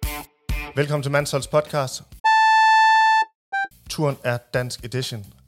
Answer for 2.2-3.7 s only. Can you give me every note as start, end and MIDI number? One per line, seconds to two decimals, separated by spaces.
2.25 3.21 81
3.53 3.64 79